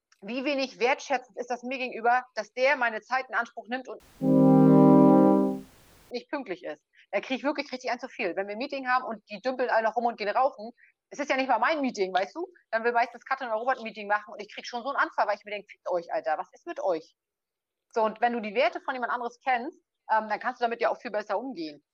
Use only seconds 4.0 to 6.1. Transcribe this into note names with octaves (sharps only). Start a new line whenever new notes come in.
D#3 G3 C4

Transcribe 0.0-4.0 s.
wie wenig wertschätzend ist das mir gegenüber, dass der meine Zeit in Anspruch nimmt und